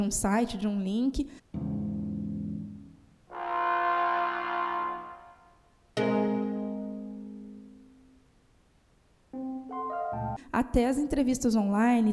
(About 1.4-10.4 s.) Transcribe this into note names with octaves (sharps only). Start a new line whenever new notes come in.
E2 G#2 C#3
B1 F4
G#3 C4 G#4 A#4
C4
A4 F#5 C6
D#5 F5 F6
C#2 A#2 A3 G5 A5